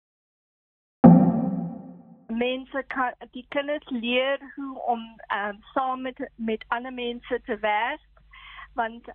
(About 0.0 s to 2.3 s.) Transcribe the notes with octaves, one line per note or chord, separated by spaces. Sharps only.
F3 G3 A#3 C4